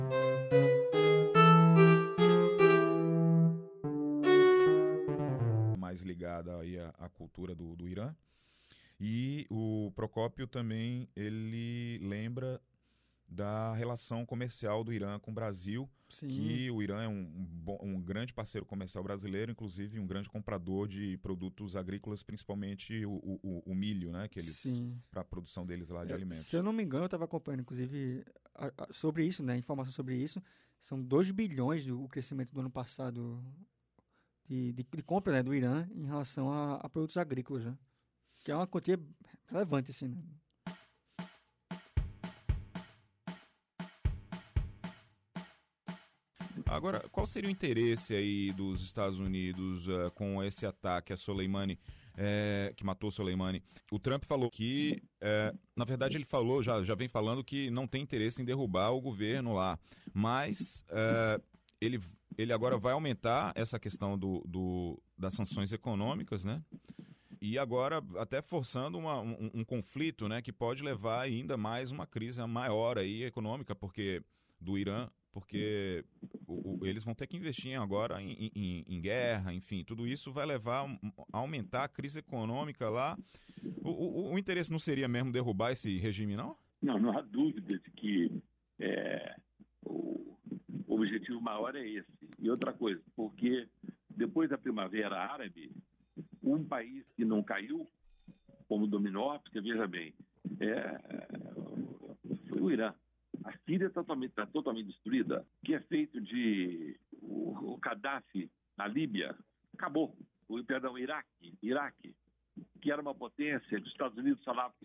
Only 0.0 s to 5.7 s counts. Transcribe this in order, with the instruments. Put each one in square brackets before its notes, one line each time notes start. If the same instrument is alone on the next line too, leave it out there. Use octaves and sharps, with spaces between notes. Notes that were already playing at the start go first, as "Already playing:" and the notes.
Already playing: [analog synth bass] C3
[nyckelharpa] C5
[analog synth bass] C#3 [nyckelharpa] B4
[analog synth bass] D#3 [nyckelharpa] G#4
[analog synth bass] E3 [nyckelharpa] A4
[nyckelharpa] G4
[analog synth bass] F3 [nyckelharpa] G#4
[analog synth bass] E3 [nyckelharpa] G4
[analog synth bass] D3
[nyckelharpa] F#4
[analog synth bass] D#3
D3
D3
C3
A#2
A2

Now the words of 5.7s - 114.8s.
mais ligada aí à, à cultura do, do Irã. E o Procópio também ele lembra da relação comercial do Irã com o Brasil, Sim. que o Irã é um, um, um, grande parceiro comercial brasileiro, inclusive um grande comprador de produtos agrícolas, principalmente o, o, o milho, né, que eles para a produção deles lá de é, alimentos. Se eu não me engano, eu estava acompanhando, inclusive, a, a, sobre isso, né, informação sobre isso, são 2 bilhões do, o crescimento do ano passado de, de, de compra né, do Irã em relação a, a produtos agrícolas, né, que é uma quantia relevante, assim, né. Agora, qual seria o interesse aí dos Estados Unidos uh, com esse ataque a Soleimani, é, que matou Soleimani? O Trump falou que, é, na verdade, ele falou, já, já vem falando que não tem interesse em derrubar o governo lá, mas é, ele, ele agora vai aumentar essa questão do, do, das sanções econômicas, né? E agora até forçando uma, um, um conflito, né, que pode levar ainda mais uma crise maior aí econômica, porque do Irã porque o, o, eles vão ter que investir agora em, em, em, guerra, enfim, tudo isso vai levar a aumentar a crise econômica lá. O, o, interesse não seria mesmo derrubar esse regime, não? Não, não há dúvida de que é, o objetivo maior é esse. E outra coisa, porque depois da Primavera Árabe, um país que não caiu, como dominou, porque veja bem, é, foi o Irã. A Síria está totalmente, tá totalmente destruída. O que é feito de o, o Gaddafi na Líbia acabou. O, perdão, Iraque, Iraque, que era uma potência, os Estados Unidos falavam que